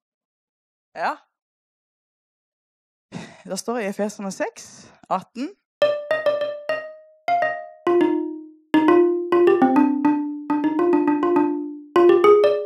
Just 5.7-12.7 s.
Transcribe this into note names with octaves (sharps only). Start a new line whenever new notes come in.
D5
D#5
D5
D5
D#5
F5
D#5
F4
D#4
D#4
F4
F4
G4
C4
D4
D4
D4
D#4
F4
D4
D4
F4
D4
F4
G4
G#4
D5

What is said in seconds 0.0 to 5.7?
Ja. Det står i Efeserne 6, 18,